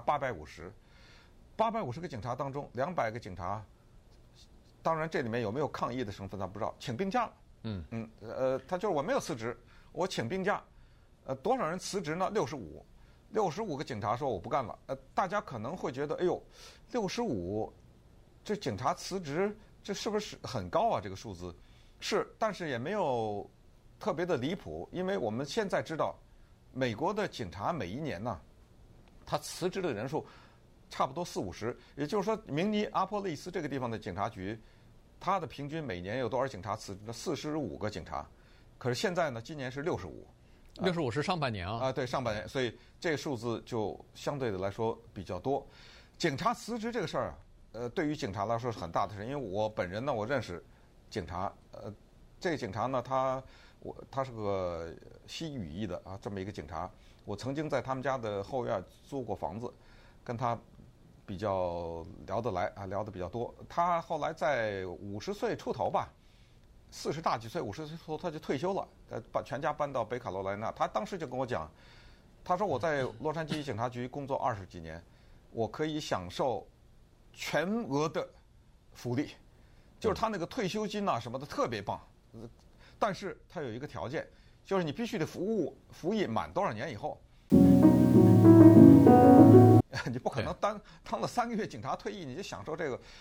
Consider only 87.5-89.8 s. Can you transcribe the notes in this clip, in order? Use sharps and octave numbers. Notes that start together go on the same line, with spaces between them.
E2 B2 F#3 C#4
D#4
A2 F#3
E4
D#4
F#2 C#3 E3
B3
C#4
A2 E3 D#4
F#4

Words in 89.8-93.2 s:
你不可能当当了三个月警察退役你就享受这个，